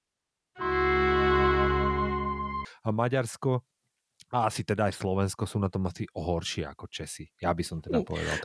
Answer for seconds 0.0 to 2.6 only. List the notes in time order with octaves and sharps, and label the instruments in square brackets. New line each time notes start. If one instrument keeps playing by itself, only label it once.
[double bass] C#2 G#3 [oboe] E4 [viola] F#4 [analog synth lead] C6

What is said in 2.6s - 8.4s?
a Maďarsko a asi teda aj Slovensko sú na tom asi horšie ako Česi. Ja by som teda povedal.